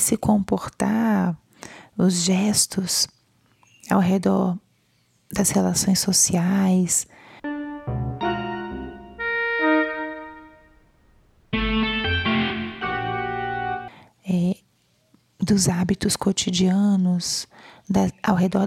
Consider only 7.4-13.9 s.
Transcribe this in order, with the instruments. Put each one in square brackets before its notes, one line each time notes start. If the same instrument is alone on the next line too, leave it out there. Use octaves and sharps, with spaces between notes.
[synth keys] D4
C#2 B2
[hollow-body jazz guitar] G#3 F4 F#4 [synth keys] A#5 F#6
[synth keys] C2
[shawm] A#4
[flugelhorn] D#4
[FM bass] G1 [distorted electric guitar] A3
[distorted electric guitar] A4
[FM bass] F2 [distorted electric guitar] G5
[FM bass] A3 [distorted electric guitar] F4 G4
[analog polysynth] A#1 F#4 G4 F#5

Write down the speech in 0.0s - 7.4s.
se comportar, os gestos ao redor das relações sociais,